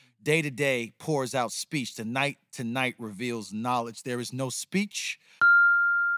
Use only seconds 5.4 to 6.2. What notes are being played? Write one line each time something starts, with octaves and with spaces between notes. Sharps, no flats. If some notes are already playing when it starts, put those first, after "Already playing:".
F6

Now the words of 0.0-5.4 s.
Day to day pours out speech. The night to night reveals knowledge. There is no speech,